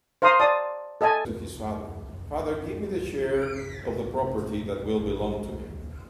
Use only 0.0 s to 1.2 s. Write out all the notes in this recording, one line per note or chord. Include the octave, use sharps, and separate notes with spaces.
C5 F5 A#5 C6 D#6
D5 A5 D#6
A4 D#5 E5 G#5 A5